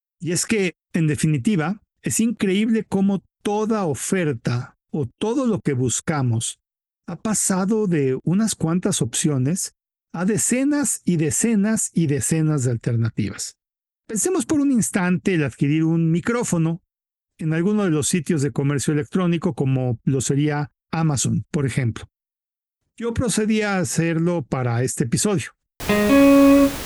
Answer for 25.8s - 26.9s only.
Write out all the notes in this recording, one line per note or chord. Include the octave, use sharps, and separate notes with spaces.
G#3
C#4